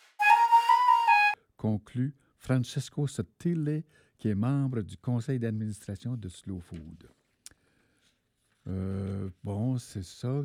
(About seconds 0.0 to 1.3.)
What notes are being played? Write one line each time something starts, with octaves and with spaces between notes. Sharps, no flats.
G#5
A#5
A#5
B5
A#5
G#5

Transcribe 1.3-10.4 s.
conclut Francesco Sottile, qui est membre du conseil d'administration de Slow Food. Euh, bon, c'est ça.